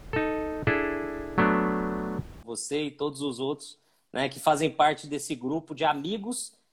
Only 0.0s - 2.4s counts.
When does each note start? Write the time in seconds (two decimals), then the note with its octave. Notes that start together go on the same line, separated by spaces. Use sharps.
0.13 D#4 A4
0.67 D4 E4 G#4 A4
1.38 F#3 A3 B3 D4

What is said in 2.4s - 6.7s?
você e todos os outros, né, que fazem parte desse grupo de amigos